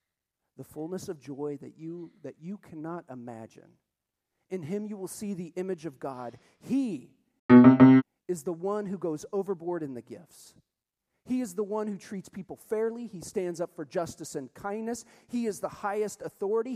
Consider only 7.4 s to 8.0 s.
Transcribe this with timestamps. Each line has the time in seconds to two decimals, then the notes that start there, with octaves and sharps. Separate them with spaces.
7.50 B2
7.64 C3
7.80 C3